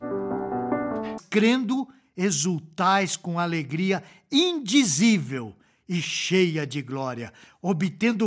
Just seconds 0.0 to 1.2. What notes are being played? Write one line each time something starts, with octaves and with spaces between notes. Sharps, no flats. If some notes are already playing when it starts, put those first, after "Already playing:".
Already playing: B2 D4
G3
C2
B2
D4
A3